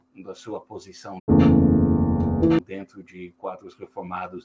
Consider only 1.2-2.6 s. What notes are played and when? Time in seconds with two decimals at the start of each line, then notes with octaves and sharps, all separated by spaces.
1.28 F#1 E2 C#3 A3
2.42 E3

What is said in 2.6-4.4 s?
dentro de quadros reformados